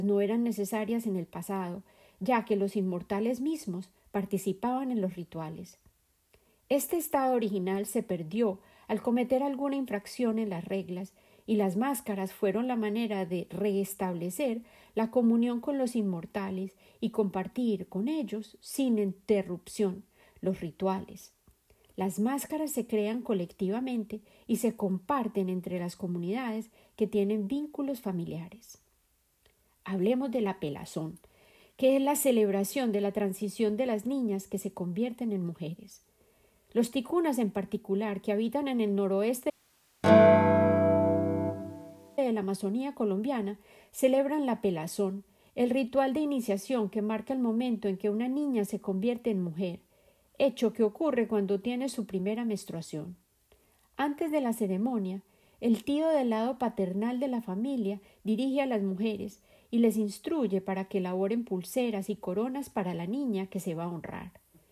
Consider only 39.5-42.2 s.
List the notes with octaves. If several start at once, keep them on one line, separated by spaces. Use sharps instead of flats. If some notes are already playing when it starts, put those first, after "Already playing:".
G2 E3 A3